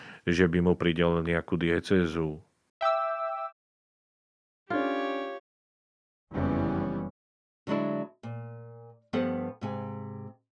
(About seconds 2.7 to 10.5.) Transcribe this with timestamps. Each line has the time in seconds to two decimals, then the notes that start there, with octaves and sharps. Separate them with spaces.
2.81 E5 G5 D6 E6
4.70 C#4 D4 F4 G4 A4 C#5
6.32 F#1 F2 E3 G3 B3 C#4
7.67 D3 F#3 G#3 D4 E4
8.23 A#2
9.13 G2 F3 B3 G4 A4 F#5
9.61 G#2 C3 G#5